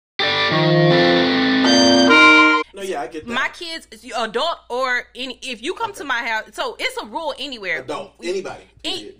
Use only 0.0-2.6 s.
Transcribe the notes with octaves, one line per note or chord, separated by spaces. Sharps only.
G4 A4 D5
D#3 F3
C4 A4 B4
A#2 G6
D#4 A#4 C6